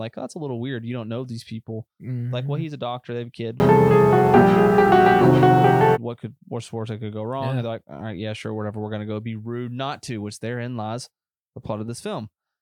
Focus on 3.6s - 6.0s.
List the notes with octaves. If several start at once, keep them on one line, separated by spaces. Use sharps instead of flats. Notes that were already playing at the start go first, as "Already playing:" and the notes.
Already playing: F1 E2 C3 E3 G3 G#4
A4
G#4
F#4
A#1 A#2 G3 G4
G#4
G4
F#4
G4
F1 F2 C3 D#3 F#3 F#4
F#4
G4
A4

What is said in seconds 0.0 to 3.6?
Like, oh, that's a little weird. You don't know these people like, well, Mhm. he's a doctor. They have a kid.